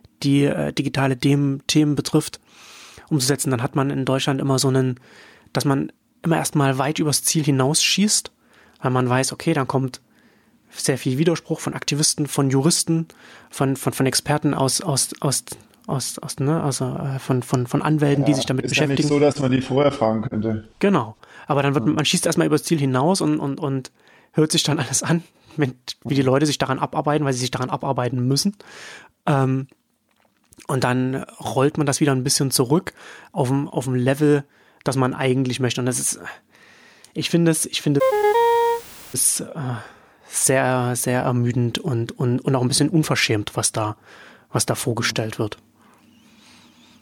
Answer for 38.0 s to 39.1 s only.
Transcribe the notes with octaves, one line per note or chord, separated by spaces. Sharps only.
C5
G#4
G#4
A#4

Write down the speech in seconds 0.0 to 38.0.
die äh, digitale Themen, Themen betrifft, umzusetzen, dann hat man in Deutschland immer so einen, dass man immer erstmal weit übers Ziel hinausschießt, weil man weiß, okay, dann kommt sehr viel Widerspruch von Aktivisten, von Juristen, von, von, von Experten aus, aus, aus, aus, aus ne, also äh, von, von, von Anwälten, die ja, sich damit ist beschäftigen. ja nicht so, dass man die vorher fragen könnte. Genau. Aber dann wird man schießt erstmal übers Ziel hinaus und, und, und hört sich dann alles an, wenn, wie die Leute sich daran abarbeiten, weil sie sich daran abarbeiten müssen. Ähm, und dann rollt man das wieder ein bisschen zurück auf dem, auf dem Level, das man eigentlich möchte. Und das ist, ich finde es, ich finde